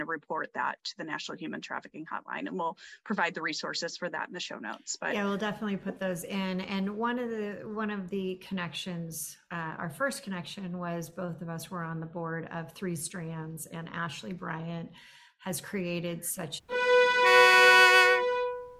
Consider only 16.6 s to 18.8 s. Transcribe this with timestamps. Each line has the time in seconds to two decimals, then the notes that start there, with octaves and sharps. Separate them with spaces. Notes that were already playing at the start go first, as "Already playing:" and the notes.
16.74 B4
17.25 F#4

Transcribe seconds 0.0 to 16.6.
to report that to the National Human Trafficking Hotline. And we'll provide the resources for that in the show notes. But yeah, we'll definitely put those in. And one of the one of the connections, uh, our first connection was both of us were on the board of Three Strands, and Ashley Bryant has created such